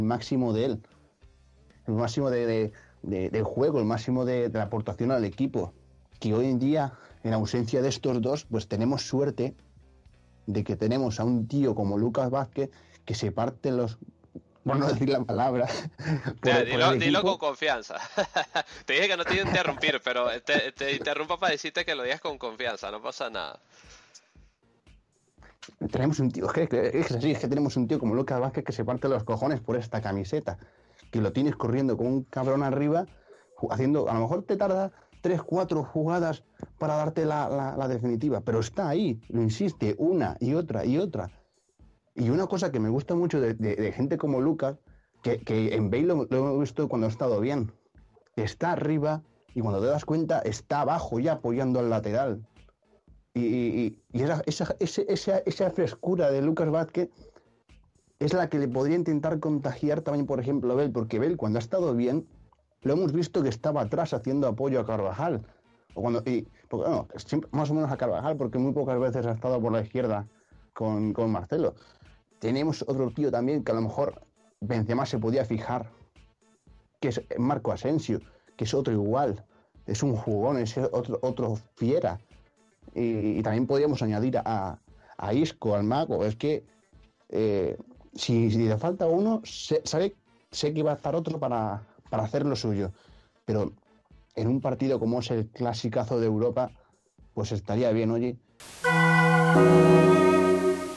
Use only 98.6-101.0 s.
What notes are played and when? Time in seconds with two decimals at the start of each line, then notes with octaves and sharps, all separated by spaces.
98.84 E3 B4 F#5 C6 F#6
99.55 F#2 D#4 F#4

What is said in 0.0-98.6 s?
máximo de él, el máximo de, de- de- del juego, el máximo de, de la aportación al equipo. Que hoy en día, en ausencia de estos dos, pues tenemos suerte de que tenemos a un tío como Lucas Vázquez que se parte los, por no decir la palabra, por- Ya, dilo, dilo con confianza. te dije que no te iba a interrumpir, pero te, te interrumpo para decirte que lo digas con confianza, no pasa nada. Tenemos un tío, es que, que tenemos un tío como Lucas Vázquez que se parte los cojones por esta camiseta, que lo tienes corriendo con un cabrón arriba, haciendo, a lo mejor te tarda tres, cuatro jugadas para darte la, la- definitiva, pero está ahí, lo insiste, una y otra y otra. Y una cosa que me gusta mucho de, gente como Lucas, que, que en Bale lo, lo hemos visto cuando ha estado bien, está arriba y cuando te das cuenta está abajo ya apoyando al lateral. Y, y- esa, esa, esa, esa frescura de Lucas Vázquez es la que le podría intentar contagiar también, por ejemplo, a Bell, porque Bell cuando ha estado bien, lo hemos visto que estaba atrás haciendo apoyo a Carvajal. O cuando, y, porque, siempre- más o menos a Carvajal, porque muy pocas veces ha estado por la izquierda con, con Marcelo. Tenemos otro tío también que a lo mejor Benzema se podía fijar, que es Marco Asensio, que es otro igual, es un jugón, es otro, otro fiera. Y, también podríamos añadir a, a Isco, al Mago. Es que eh, si, si le falta uno, sé, sabe, sé que va a estar otro para, para hacer lo suyo. Pero en un partido como es el clasicazo de Europa, pues estaría bien, oye,